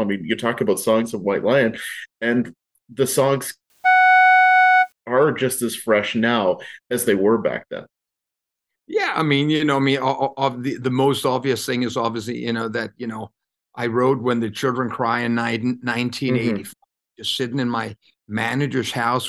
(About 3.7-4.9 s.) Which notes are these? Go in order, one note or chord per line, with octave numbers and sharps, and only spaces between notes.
F#5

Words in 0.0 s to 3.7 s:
mean you talk about songs of white lion and the songs